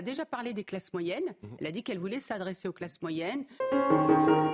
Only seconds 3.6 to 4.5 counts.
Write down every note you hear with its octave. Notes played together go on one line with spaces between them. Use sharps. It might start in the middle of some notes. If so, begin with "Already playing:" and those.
Already playing: C5
C#4
D#3
D#3
D#3 A#4